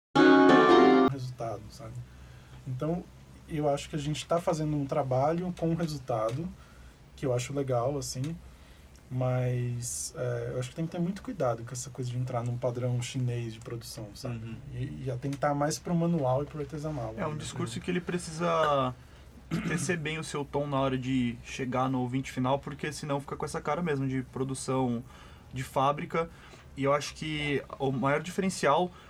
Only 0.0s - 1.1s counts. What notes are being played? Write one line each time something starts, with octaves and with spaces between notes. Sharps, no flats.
C#4 D#4 F#4 B4
F#3 A3 C4 D5
F4 G4 A#5 C6